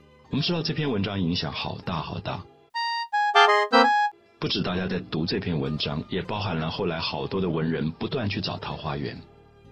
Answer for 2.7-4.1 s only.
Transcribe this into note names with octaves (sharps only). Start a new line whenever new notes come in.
A#5
G#5
G#4 F5 G5 A5 D6
G#4 D#5 C6
A#3 C4 B4 E6 G6
G#5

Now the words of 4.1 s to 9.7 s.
不止大家在读这篇文章，也包含了后来好多的文人不断去找桃花源，